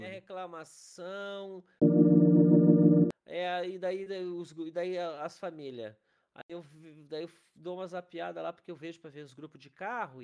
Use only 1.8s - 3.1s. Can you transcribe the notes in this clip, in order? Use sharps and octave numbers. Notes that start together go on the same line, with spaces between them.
D#3 F3 A#3 D4